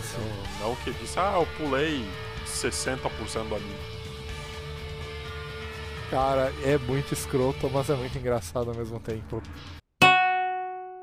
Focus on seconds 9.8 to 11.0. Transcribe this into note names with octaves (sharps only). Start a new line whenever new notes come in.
F#4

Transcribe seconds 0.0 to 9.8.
assim. Não que disse, ah, eu pulei 60% do anime. Cara, é muito escroto, mas é muito engraçado ao mesmo tempo.